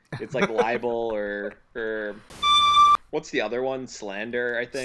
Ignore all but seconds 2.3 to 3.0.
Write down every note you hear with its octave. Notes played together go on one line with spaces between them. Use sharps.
D6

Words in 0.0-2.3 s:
It's like libel or or